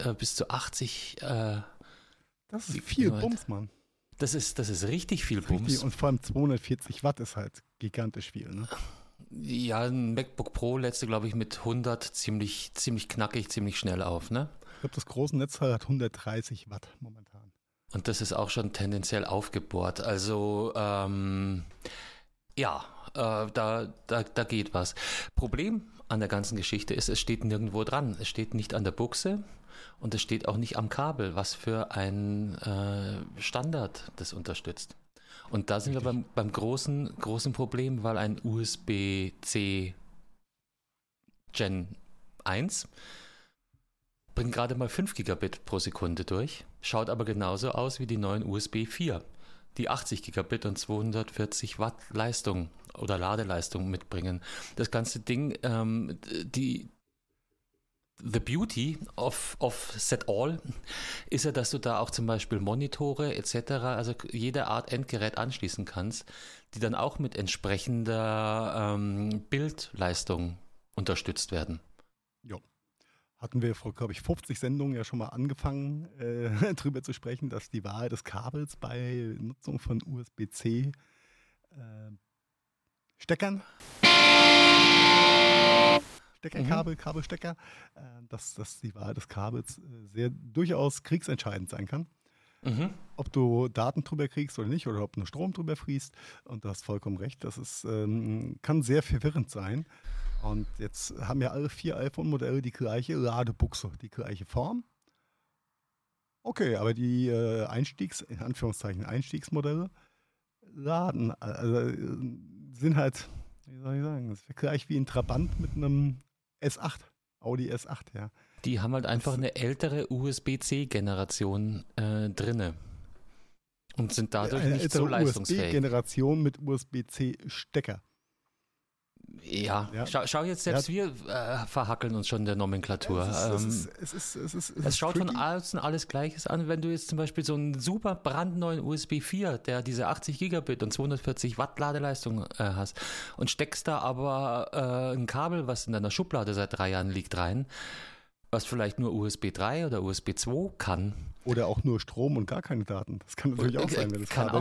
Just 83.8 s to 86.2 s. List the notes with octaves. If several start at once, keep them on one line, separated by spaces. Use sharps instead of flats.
D4 F4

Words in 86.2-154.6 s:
Steckerkabel, mhm. Kabelstecker, äh, dass, dass die Wahl des Kabels äh, sehr durchaus kriegsentscheidend sein kann. Mhm. Ob du Daten drüber kriegst oder nicht, oder ob nur Strom drüber fließt. Und du hast vollkommen recht, das ist, ähm, kann sehr verwirrend sein. Und jetzt haben ja alle vier iPhone-Modelle die gleiche Ladebuchse, die gleiche Form. Okay, aber die äh, Einstiegs, in Anführungszeichen Einstiegsmodelle laden, also sind halt, wie soll ich sagen, das ist gleich wie ein Trabant mit einem S8, Audi S8, ja. Die haben halt einfach das, eine ältere USB-C-Generation äh, drinne und sind dadurch nicht so leistungsfähig. USB-Generation mit USB-C-Stecker. Ja, ja. Schau, schau, jetzt, selbst ja. wir äh, verhackeln uns schon in der Nomenklatur. Es, schaut von außen alles Gleiches an. Wenn du jetzt zum Beispiel so einen super brandneuen USB 4, der diese 80 Gigabit und 240 Watt Ladeleistung äh, hast und steckst da aber äh, ein Kabel, was in deiner Schublade seit drei Jahren liegt, rein, was vielleicht nur USB 3 oder USB 2 kann. Oder auch nur Strom und gar keine Daten. Das kann natürlich auch sein, wenn das Kabel